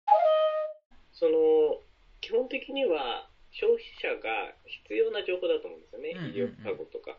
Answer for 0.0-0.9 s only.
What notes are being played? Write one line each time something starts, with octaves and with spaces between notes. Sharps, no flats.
G#5
D#5
F5
D#5